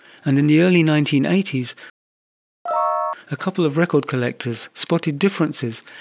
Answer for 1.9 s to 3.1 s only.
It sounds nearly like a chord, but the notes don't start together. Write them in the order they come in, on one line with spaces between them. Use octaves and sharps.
F5 E6 D#5 A#5 C#6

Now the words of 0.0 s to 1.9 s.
and in the early 1980s,